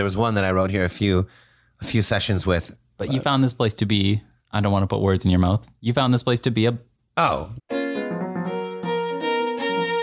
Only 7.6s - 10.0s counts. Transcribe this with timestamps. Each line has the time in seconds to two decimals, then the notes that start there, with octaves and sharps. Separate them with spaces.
7.70 A#3 C#4 F4
7.95 G#3 B3
8.11 F3
8.21 F#3
8.35 F3
8.45 F#3 A#4
8.83 F3 A#4
9.10 C#4
9.21 B3 D#4 A#4
9.39 B3 D#4
9.58 A#3 C#4 A#4
9.69 F#3
9.77 F3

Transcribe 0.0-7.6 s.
was one that I wrote here a few, a few sessions with. But you found this place to be. I don't want to put words in your mouth. You found this place to be a. Oh